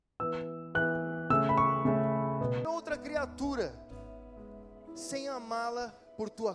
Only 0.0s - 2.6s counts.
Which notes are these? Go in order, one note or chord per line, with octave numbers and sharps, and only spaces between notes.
E3 B3 E6
E3 B3 F#6
C#3 A3 C#4 E6
B5
C#6
C#3 A3 C#4
B2 B3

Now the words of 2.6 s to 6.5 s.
outra criatura, sem amá-la por tua